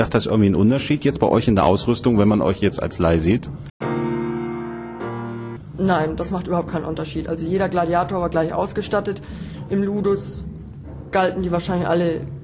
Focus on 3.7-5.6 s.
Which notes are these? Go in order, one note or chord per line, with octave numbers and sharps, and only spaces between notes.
D2 C3 F3 A#3 D#4
A#2 G3 A#3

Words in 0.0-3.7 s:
Macht das irgendwie einen Unterschied jetzt bei euch in der Ausrüstung, wenn man euch jetzt als Leih sieht?